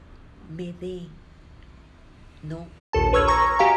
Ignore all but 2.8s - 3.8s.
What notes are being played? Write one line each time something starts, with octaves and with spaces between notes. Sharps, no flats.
A#1 D#2 A4 A5
B4 C#5 C#6 E6 F6 G#6
A#5 C#6 G#6 A#6
F#4 G4 D#5 F5 G#5 A#5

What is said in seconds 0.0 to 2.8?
me dé. No